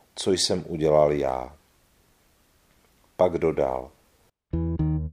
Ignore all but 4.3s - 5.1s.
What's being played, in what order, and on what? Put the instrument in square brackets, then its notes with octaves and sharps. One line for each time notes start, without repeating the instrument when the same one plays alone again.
[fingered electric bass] E2 E3
D#2 D#3